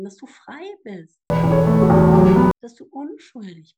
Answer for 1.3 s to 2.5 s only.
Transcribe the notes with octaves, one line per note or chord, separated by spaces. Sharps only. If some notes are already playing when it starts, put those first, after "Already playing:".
Already playing: E1 E2 B4 D5
E2
A4 C#5
A3
F#4 A4
E2
F#4
F#3 G4
B3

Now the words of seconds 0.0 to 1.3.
dass du frei bist,